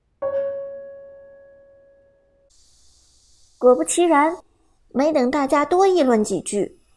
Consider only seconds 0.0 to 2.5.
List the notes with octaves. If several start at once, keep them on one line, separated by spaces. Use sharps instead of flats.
C#5